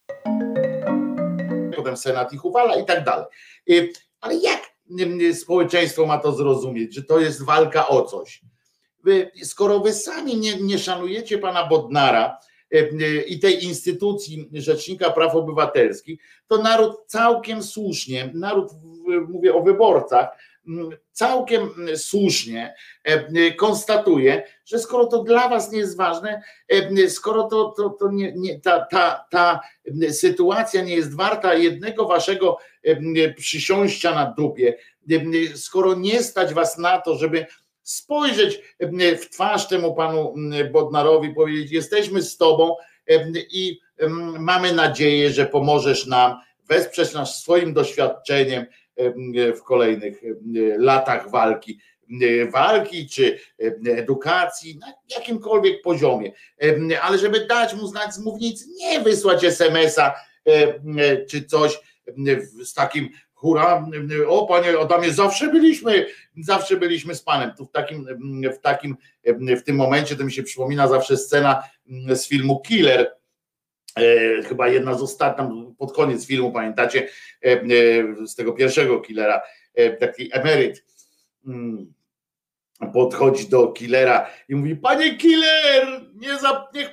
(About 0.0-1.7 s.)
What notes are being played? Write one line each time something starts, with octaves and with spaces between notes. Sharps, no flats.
C#5
A3 C4 D#5
A#4
D#3 C5
C#5
C5
D5
G3 B3 D4 C#5
F3 D5
C#5
A#3 D4 B4